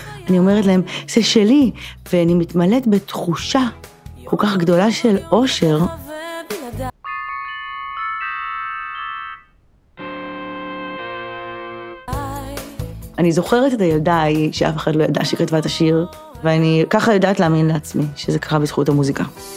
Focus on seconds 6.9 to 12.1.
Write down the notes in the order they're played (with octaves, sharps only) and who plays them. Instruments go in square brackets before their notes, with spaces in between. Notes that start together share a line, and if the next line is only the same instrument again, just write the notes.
[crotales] C#6 D#6 A6 C7 D#7
C#6 D#6 C#7
A6 F#7
E6 F6 A6 C#7
D#6 G6 A#6 B6 E7
D6 E6 G#6 A6 G7
[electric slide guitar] F#3 D4 [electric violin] C5
[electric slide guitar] F4 A#4 F5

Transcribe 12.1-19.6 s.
אני זוכרת את הילדה ההיא שאף אחד לא ידע שהיא כתבה את השיר, ואני ככה יודעת להאמין לעצמי שזה קרה בזכות המוזיקה.